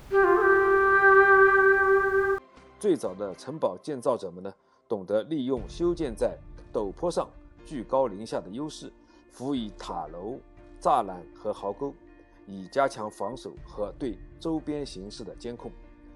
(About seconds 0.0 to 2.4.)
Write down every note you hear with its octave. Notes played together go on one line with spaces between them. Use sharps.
G4
F4
A4
G4